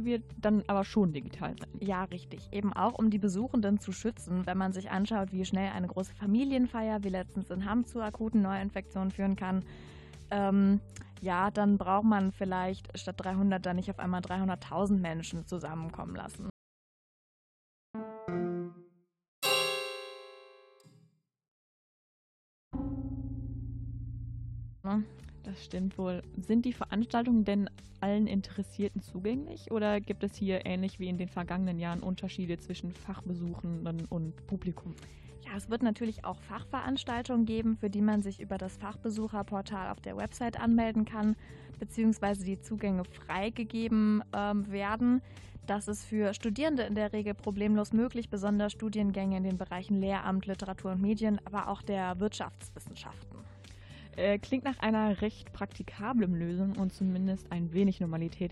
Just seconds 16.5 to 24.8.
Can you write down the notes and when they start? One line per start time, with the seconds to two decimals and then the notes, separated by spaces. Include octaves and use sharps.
17.94 A3
18.28 F3
19.43 G4 G#4 C5 C#5 E5
22.73 F1 A#1 C4 C#4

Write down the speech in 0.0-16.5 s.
wird dann aber schon digital sein. Ja, richtig. Eben auch, um die Besuchenden zu schützen. Wenn man sich anschaut, wie schnell eine große Familienfeier wie letztens in Hamm zu akuten Neuinfektionen führen kann, ähm, ja, dann braucht man vielleicht statt 300 dann nicht auf einmal 300.000 Menschen zusammenkommen lassen.